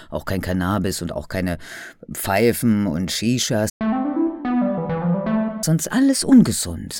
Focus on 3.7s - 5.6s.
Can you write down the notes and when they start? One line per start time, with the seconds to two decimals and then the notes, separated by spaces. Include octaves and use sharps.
3.81 A3
3.92 C4
4.05 D4
4.16 E4
4.45 B3
4.61 G3
4.78 E3
4.89 E3
5.02 F3
5.14 G3
5.26 A3